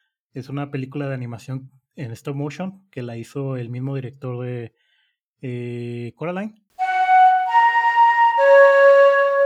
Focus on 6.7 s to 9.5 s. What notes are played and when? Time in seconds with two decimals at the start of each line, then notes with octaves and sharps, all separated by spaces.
6.79 F#5
7.48 A#5
8.37 C#5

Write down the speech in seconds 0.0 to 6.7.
es una película de animación en stop motion, que la hizo el mismo director de eh, Coraline